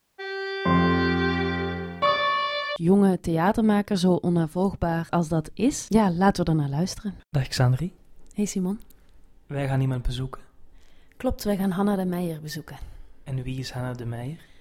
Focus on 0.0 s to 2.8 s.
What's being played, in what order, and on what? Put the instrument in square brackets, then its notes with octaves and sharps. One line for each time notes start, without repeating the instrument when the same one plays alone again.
[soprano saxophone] G4
[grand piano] F2 C6
[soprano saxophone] D5 [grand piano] C#6 D#6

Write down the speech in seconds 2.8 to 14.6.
jonge theatermaker, zo onnavolgbaar als dat is. Ja, laten we er naar luisteren. Dag Xandri, Hey Simon. wij gaan iemand bezoeken. Klopt, wij gaan Hanna de Meijer bezoeken. En wie is Hanna de Meijer?